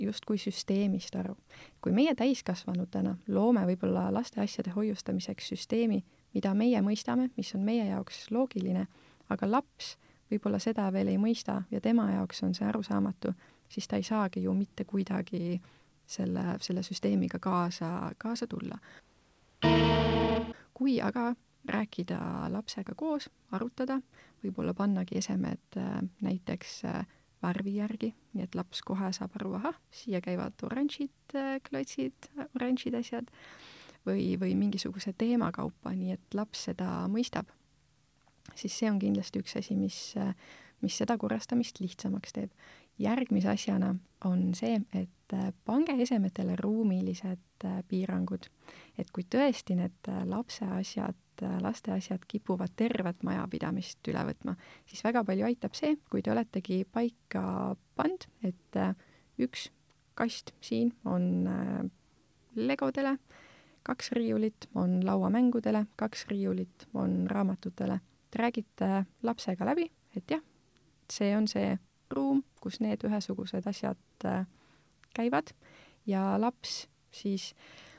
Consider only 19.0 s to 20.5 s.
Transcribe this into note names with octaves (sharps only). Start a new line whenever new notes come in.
D#2 A3 A#3 E4 A#5